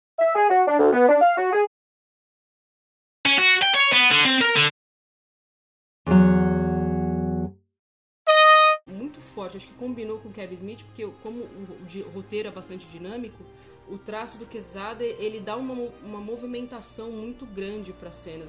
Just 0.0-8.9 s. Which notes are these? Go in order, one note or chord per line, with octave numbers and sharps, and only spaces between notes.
E5
G#4
F#4
D4
D2
B3
D4
F5
F#4
G#4
C#4
F#4
G5
C#5
B3
D3
C4
A#4
D3
E2 F#3
D#5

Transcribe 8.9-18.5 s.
muito forte. Acho que combinou com o Kevin Smith, porque como o, roteiro é bastante dinâmico, o traço do Quesada, ele dá uma, uma movimentação muito grande para cenas.